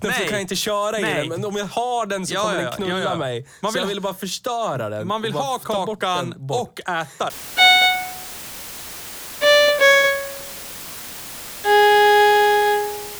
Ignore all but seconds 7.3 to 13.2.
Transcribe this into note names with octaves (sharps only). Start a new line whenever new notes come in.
F#5
D5
C#5
G#4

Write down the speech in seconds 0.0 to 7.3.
den för Nej. kan jag inte köra i Nej. den. Men om jag har den så Ja, kommer ja, den knulla ja, ja. mig. Man så vill- jag vill bara förstöra den. Man vill ha kakan och äta